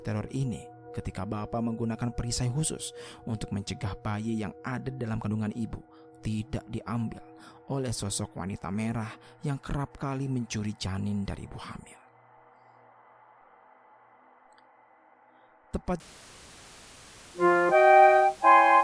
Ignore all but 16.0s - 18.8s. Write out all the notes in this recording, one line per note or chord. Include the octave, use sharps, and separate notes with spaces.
F3 F4
F#4 D#5 G5
E4 C#5 G5 G#5 C6